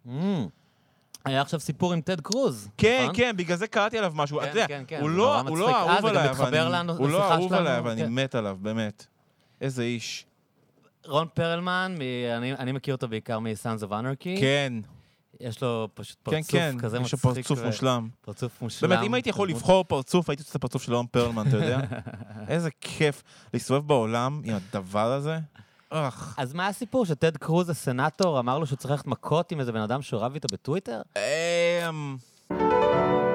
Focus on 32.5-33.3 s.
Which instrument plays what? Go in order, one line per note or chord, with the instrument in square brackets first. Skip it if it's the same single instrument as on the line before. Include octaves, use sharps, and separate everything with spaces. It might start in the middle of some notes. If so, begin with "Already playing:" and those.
Already playing: [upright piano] D2 D3 F#3
A4
B4
D5
D2 D3 F#3 E5
B4